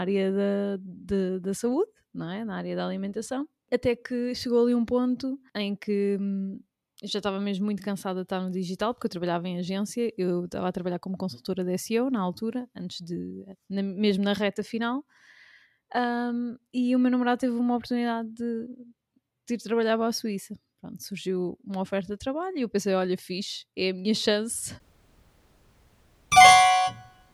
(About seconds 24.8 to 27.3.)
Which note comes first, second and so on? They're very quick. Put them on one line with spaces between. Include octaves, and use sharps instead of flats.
D6 F#5 C6 C#5 B5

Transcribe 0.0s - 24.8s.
área da, de, da saúde, não é? na área da alimentação, até que chegou ali um ponto em que hum, eu já estava mesmo muito cansada de estar no digital, porque eu trabalhava em agência, eu estava a trabalhar como consultora de SEO na altura, antes de, na, mesmo na reta final, um, e o meu namorado teve uma oportunidade de, de ir trabalhar para a Suíça. Pronto, surgiu uma oferta de trabalho e eu pensei, olha, fixe, é a minha chance